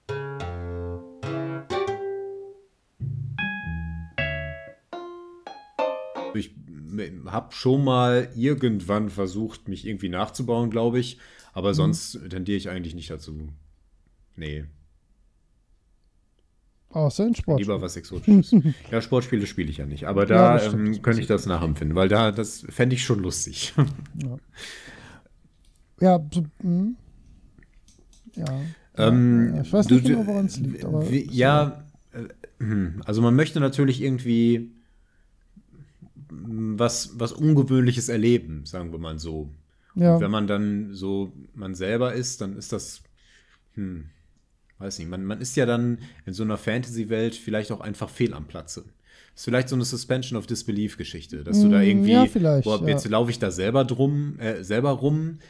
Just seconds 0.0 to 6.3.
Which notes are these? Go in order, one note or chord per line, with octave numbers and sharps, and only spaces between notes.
C#3
F2
C#3 E3
F#4 G4 D5
G4
C2 A2 C#3
F#3 G3 G#5
D#2 E3
D#2 D3 C#5 E5
F4
G#5
C5 D5 D#5 A5
F3 C#4 A#4